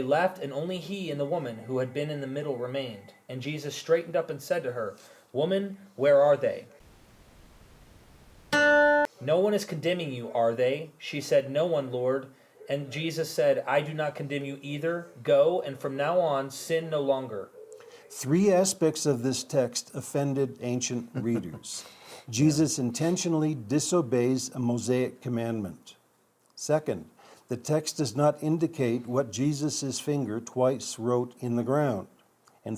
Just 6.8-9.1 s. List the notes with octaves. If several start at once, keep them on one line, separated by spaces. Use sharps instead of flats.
D4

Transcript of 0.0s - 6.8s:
left, and only he and the woman who had been in the middle remained. And Jesus straightened up and said to her, Woman, where are they?